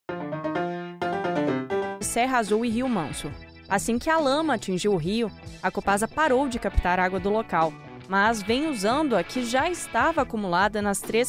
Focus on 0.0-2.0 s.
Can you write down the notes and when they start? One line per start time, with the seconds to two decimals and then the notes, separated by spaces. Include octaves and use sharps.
0.09 F3 F4
0.20 D3 D4
0.32 D#3 D#4
0.43 D#3 D#4
0.55 F3 F4
1.02 F3 F4
1.12 G3 G4
1.24 F3 F4
1.35 D3 D4
1.47 C3 C4
1.70 G3 G4
1.82 G3 G4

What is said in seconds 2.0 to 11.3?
Serra Azul e Rio Manso. Assim que a lama atingiu o rio, a Copasa parou de captar água do local, mas vem usando a que já estava acumulada nas três